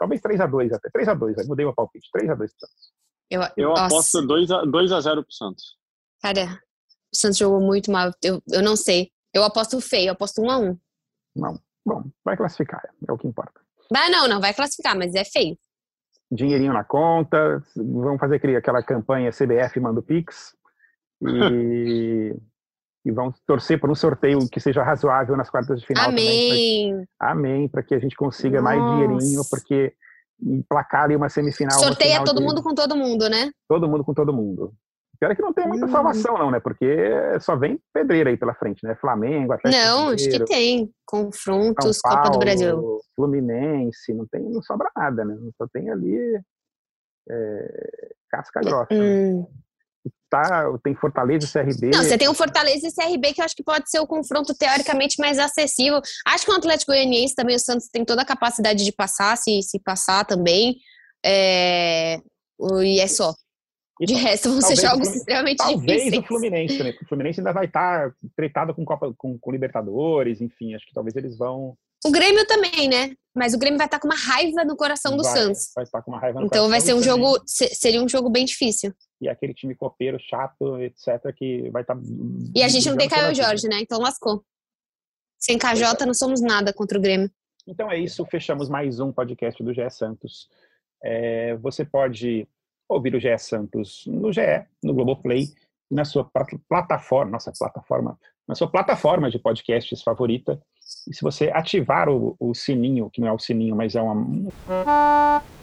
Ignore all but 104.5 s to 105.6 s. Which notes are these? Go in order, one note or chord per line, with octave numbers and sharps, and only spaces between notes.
F#3
D4